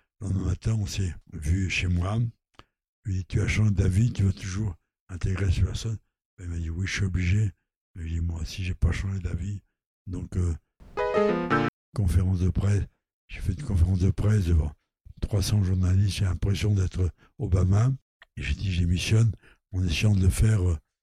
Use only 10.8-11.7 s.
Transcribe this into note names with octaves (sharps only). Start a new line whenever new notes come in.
G#4 B4 D#5
G#3 G#4 A4 D#5
F3 B3
A#2 D3 E6 G6